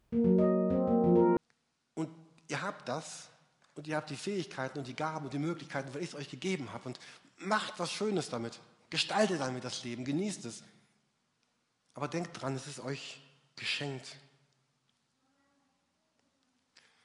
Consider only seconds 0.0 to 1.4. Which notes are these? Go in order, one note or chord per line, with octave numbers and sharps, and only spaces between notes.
A#3
F#3
D#5
C4
A#3
F3
A#4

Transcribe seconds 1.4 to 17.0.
und ihr habt das und ihr habt die Fähigkeiten und die Gaben und die Möglichkeiten, weil ich es euch gegeben habe. Und macht was Schönes damit. Gestaltet damit das Leben, genießt es. Aber denkt dran, es ist euch geschenkt.